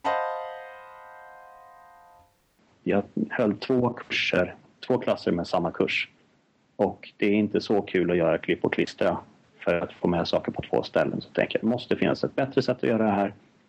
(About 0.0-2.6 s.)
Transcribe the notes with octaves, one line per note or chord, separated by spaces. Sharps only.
C5 D#5 F5 F#5 A5 B5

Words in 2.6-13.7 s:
jag höll två kurser, två klasser med samma kurs. Och det är inte så kul att göra klipp och klistra för att få med saker på två ställen. Så jag tänker jag det måste finnas ett bättre sätt att göra det här.